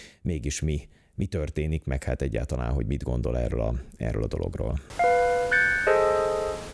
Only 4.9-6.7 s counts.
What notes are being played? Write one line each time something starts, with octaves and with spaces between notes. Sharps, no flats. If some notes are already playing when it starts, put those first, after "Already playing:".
B4 F5
F#6 G6 A6 C#7
G#4 A4 C5 D#5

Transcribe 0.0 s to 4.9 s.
mégis mi mi történik, meg hát egyáltalán, hogy mit gondol erről a, erről a dologról.